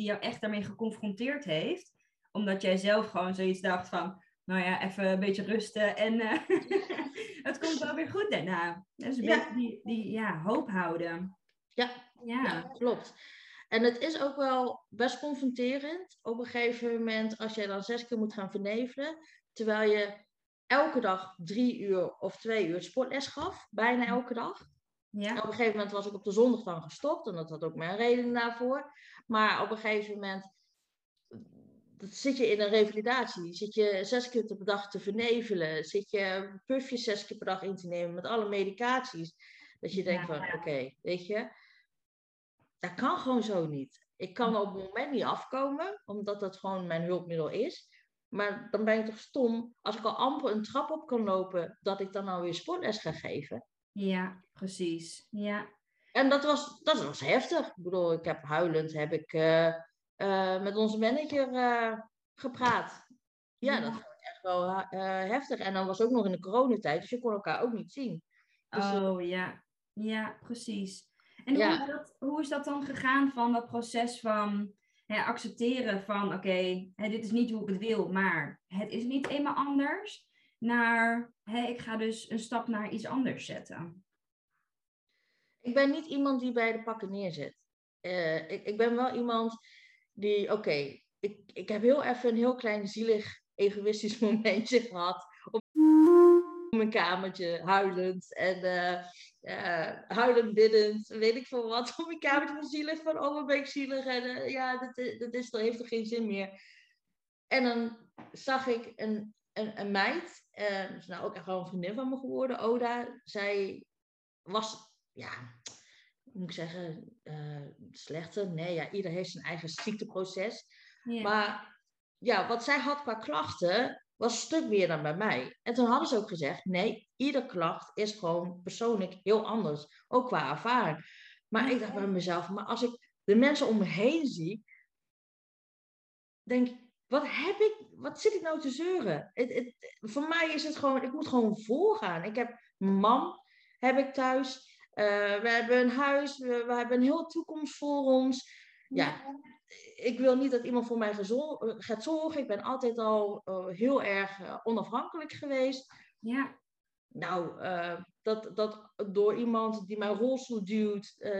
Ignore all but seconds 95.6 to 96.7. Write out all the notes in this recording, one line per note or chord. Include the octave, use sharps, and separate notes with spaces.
D#4
F4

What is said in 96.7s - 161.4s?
mijn kamertje, huilend en uh, uh, huilend biddend, weet ik veel wat, op mijn kamertje zielig van, oh, ben ik zielig en uh, ja, dat, dat, is, heeft toch geen zin meer. En dan zag ik een, een, een meid, is nou ook echt wel een vriendin van me geworden, Oda. Zij was, ja, moet ik zeggen, slechter. Nee, ja, ieder heeft zijn eigen ziekteproces. Maar ja, wat zij had qua klachten, was een stuk meer dan bij mij. En toen hadden ze ook gezegd, nee, ieder klacht is gewoon persoonlijk heel anders. Ook qua ervaring. Maar ik dacht bij mezelf, maar als ik de mensen om me heen zie, denk ik, wat heb ik, wat zit ik nou te zeuren? Het, het, voor mij is het gewoon, ik moet gewoon voorgaan. Ik heb mijn man, heb ik thuis. Uh, we hebben een huis, we, we, hebben een heel toekomst voor ons. Ja, ik wil niet dat iemand voor mij gaat zorgen. Ik ben altijd al uh, heel erg uh, onafhankelijk geweest. Ja. Nou, uh, dat, dat door iemand die mijn rolstoel duwt,